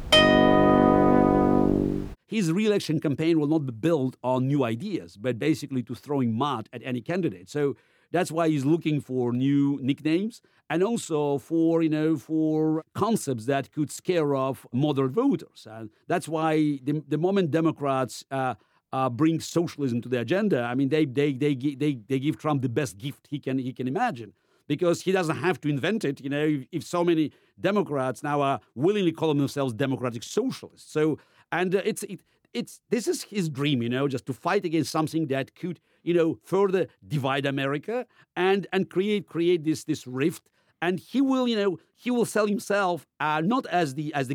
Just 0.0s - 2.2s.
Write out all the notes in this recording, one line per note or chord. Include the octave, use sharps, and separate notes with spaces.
G1 B3 D#5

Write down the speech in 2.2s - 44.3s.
His re-election campaign will not be built on new ideas, but basically to throwing mud at any candidate. So that's why he's looking for new nicknames and also for you know for concepts that could scare off moderate voters. And that's why the, the moment Democrats uh, uh, bring socialism to the agenda, I mean they they, they they they give Trump the best gift he can he can imagine because he doesn't have to invent it. You know, if, if so many Democrats now are willingly calling themselves democratic socialists. So, and uh, it's it, it's this is his dream, you know, just to fight against something that could, you know, further divide America and and create create this this rift and he will, you know, he will sell himself uh, not as the as the